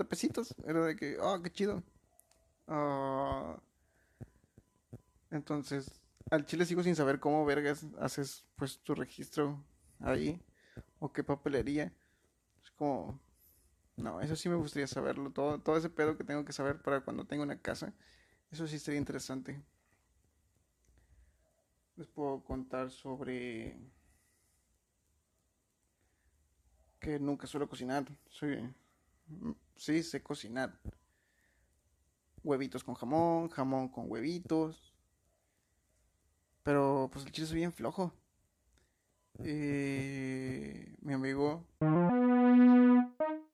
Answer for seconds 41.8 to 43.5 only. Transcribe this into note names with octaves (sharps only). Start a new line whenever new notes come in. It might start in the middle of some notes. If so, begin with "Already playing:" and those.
D#3
F3
B3
D#4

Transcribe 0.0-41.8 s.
pesitos. Era de que, ah, qué chido. Ah, entonces, al chile sigo sin saber cómo vergas haces pues tu registro ahí o qué papelería. Es como, no, eso sí me gustaría saberlo. Todo, todo ese pedo que tengo que saber para cuando tenga una casa. Eso sí sería interesante. Les puedo contar sobre que nunca suelo cocinar. Soy, sí, sé cocinar. Huevitos con jamón, jamón con huevitos. Pero pues el chile es bien flojo. Y mi amigo,